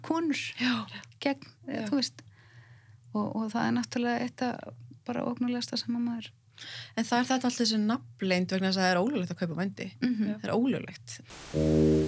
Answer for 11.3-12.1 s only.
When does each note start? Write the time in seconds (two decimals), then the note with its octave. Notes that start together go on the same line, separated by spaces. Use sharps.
11.54 D#2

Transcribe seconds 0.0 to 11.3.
konur Já. gegn, Já. þú veist og, og það er náttúrulega eitt að bara ógnulegsta sem að maður En það er þetta alltaf þessi nafnleind vegna þess að það er ólöglegt að kaupa vændi. mm Það er ólöglegt.